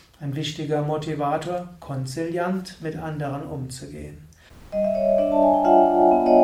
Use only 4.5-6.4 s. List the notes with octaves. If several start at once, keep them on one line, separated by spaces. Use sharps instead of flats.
G3 D#5
E5
C#5 D#5
D4 D5 E5
A5
G#5
G5
F4 E5 F#5
B3
C#5 D#5